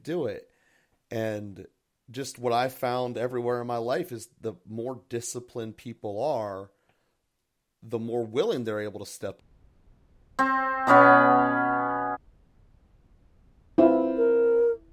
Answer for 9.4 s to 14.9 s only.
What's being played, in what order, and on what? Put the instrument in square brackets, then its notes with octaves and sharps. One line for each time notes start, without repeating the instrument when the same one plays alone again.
[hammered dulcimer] C4
B2 B3 C#4 B5
[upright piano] C4 F4 B4 [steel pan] E4
[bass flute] A#4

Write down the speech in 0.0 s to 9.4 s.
do it. And just what I found everywhere in my life is the more disciplined people are, the more willing they're able to step